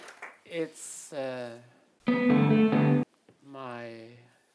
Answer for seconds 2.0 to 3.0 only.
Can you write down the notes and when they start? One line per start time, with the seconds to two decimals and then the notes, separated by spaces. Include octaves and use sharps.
2.08 B3
2.29 G2 D3 A3
2.50 A3
2.72 G2 D3 B3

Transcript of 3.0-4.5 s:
my